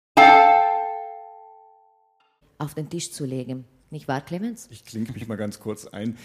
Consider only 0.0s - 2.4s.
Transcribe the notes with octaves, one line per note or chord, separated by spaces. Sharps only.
A4 F5 G5 A5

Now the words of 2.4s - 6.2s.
auf den Tisch zu legen. Nicht wahr, Clemens? Ich klinke mich mal ganz kurz ein.